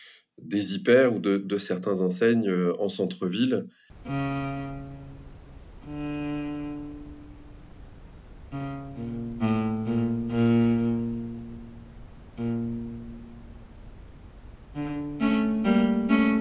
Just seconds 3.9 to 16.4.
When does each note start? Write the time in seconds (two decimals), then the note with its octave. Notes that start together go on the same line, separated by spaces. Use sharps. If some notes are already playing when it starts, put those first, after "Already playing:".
4.07 C#3
5.85 D3
8.52 C#3
8.96 A#2
9.41 A2
9.86 A#2
10.31 A#2
12.38 A#2
14.76 D3
15.20 A3 C#4
15.64 G3 A#3
16.09 A3 C#4